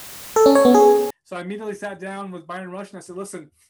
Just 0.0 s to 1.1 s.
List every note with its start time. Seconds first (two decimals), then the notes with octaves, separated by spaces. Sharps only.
0.36 A4
0.46 C#4
0.55 C#5
0.65 B3
0.75 G#4